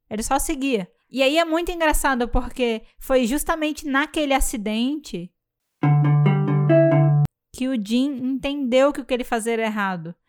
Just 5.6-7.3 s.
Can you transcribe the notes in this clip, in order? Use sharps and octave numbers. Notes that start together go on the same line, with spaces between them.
D3
D3
G3
D3
E4
D3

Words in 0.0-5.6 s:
Ele só seguia. E aí é muito engraçado porque foi justamente naquele acidente